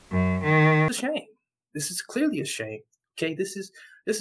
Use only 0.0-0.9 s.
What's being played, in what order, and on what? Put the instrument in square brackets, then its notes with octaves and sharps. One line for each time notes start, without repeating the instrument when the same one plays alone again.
[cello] F#2
D#3